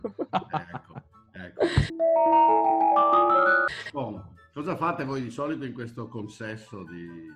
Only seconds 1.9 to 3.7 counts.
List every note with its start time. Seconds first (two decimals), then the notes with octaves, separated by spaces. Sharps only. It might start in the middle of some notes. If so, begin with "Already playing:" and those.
Already playing: E4
2.00 E5
2.04 D5
2.16 A#5
2.26 E4
2.32 A#5
2.48 A4 G#5
2.64 G5
2.70 E4
2.81 G#5
2.91 D5 D6
3.13 F4 D#6
3.30 E6
3.34 C#5 F6
3.46 F#6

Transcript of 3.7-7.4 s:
Bon, cosa fate voi di solito in questo consesso di...